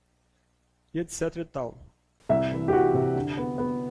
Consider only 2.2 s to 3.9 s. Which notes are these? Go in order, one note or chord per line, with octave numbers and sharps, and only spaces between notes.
C2 E5
E3
G4
E3 F#4
C3
D3
B3
B3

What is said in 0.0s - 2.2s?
e etc. e tal.